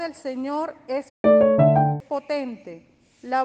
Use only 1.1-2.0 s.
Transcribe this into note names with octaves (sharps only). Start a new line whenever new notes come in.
A3 D5
C#5
D3 E5
G5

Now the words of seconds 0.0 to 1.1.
del Señor es